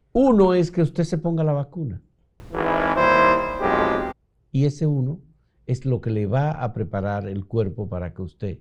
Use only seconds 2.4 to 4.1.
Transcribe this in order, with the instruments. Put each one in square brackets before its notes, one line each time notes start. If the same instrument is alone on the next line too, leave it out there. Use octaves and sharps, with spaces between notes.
[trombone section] G#1 E3
D#2 G3 E4 C5
B1 F2 G#3 G4